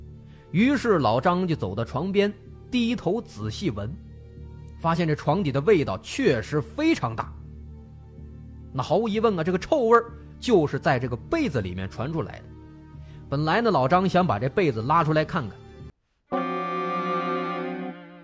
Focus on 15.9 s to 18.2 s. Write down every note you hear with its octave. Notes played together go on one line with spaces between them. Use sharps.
F3 F#3 C4 D4 F#4 D6